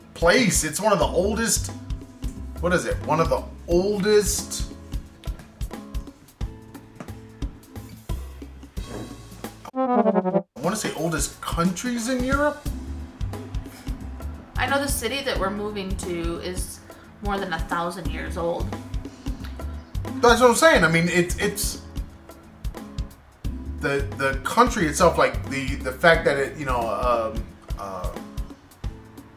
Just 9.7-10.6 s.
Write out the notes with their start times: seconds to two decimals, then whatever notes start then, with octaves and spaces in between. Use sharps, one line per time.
9.76 C4
9.86 B3
9.95 G#3 A#3
10.04 G3 A3
10.13 F#3 G#3
10.24 F#3
10.32 F3 G3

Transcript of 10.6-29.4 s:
want to say oldest countries in Europe. I know the city that we're moving to is more than a thousand years old. That's what I'm saying. I mean, it's it's the the country itself, like the the fact that it, you know, um, uh,